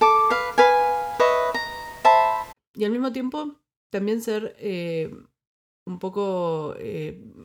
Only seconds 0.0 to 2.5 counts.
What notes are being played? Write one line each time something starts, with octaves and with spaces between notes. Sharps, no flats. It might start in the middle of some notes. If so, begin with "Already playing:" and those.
A4 A5 D6
B4 F5
B4 F5 G#5
B4 C#5 D#5 E5
A#5
C5 E5 A5 B5